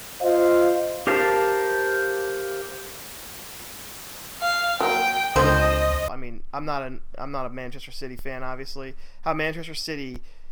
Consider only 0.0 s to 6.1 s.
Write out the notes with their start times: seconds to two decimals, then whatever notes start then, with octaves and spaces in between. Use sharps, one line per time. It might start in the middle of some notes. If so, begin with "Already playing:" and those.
0.21 F4 C5 D#5 F5
1.07 G4 A#4 C5 F5 A5
4.41 F5
4.80 F#3 A#3 G5
5.36 C#2 D3 F3 C4 C5 D#5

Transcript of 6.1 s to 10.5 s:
I mean, I'm not an I'm not a Manchester City fan, obviously. How Manchester City